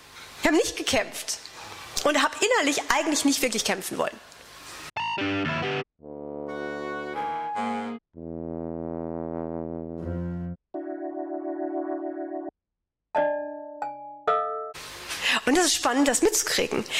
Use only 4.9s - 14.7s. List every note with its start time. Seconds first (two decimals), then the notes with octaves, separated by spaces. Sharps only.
4.97 A5 A#5
5.18 G3 D4
5.45 D#2 E4
5.62 B3 G4
6.02 D2
6.49 F#4
7.15 A#2 D#3 E3 G#5
7.56 G#2 A#3 G#4
8.16 E2
9.99 F2 F3
10.74 D4 E4 F#4
13.15 D4 D5 D#5 A5
13.82 G#5
14.27 A4 D#5 F5 E6